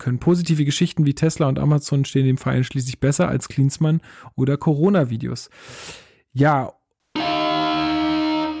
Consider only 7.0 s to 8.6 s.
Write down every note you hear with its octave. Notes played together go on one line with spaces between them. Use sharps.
D#4 F5